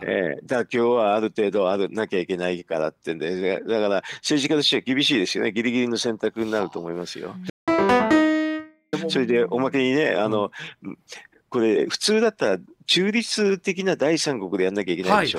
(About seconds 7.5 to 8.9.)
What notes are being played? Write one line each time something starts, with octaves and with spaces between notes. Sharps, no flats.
E4
G3
B3
A3
D#4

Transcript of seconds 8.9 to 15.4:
それでおまけにね、あの、うんこれ、普通だったら中立的な第三国でやんなきゃいけないでしょ。